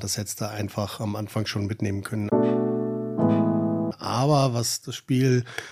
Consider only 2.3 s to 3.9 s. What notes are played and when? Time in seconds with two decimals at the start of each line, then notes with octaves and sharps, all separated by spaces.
2.32 B2 A3 D4 F#4 A4
3.18 A2 E3 G#3 B3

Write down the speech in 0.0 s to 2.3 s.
Das hättest du einfach am Anfang schon mitnehmen können.